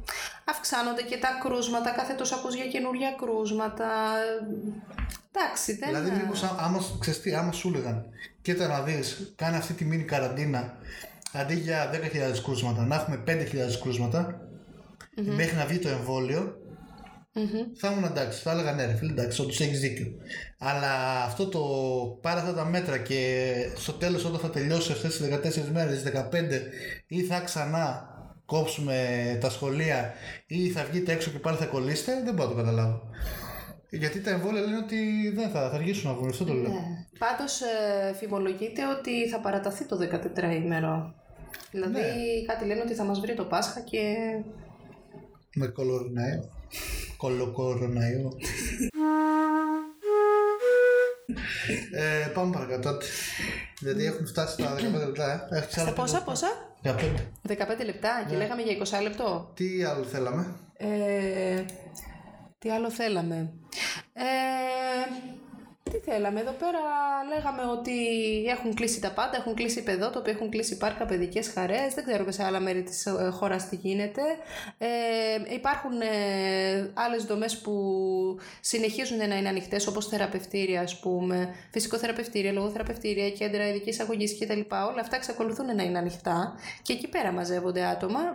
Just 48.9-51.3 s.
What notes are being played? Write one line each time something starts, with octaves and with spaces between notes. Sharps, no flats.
D#4
G#4
B4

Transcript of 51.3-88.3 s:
ε, πάμε παρακάτω. Γιατί έχουμε φτάσει στα 15 λεπτά. Ε. Στα πόσα, πόσα; 15. 15 λεπτά και ναι. λέγαμε για 20 λεπτό. Τι άλλο θέλαμε; Ε, τι άλλο θέλαμε; Ε, τι θέλαμε εδώ πέρα, λέγαμε ότι έχουν κλείσει τα πάντα, έχουν κλείσει παιδότοποι, έχουν κλείσει πάρκα, παιδικές χαρές, δεν ξέρουμε σε άλλα μέρη της ε, χώρας τι γίνεται. Ε, υπάρχουν ε, άλλες δομές που συνεχίζουν να είναι ανοιχτές, όπως θεραπευτήρια ας πούμε, φυσικοθεραπευτήρια, λογοθεραπευτήρια, κέντρα ειδικής αγωγής κτλ. Όλα αυτά εξακολουθούν να είναι ανοιχτά και εκεί πέρα μαζεύονται άτομα.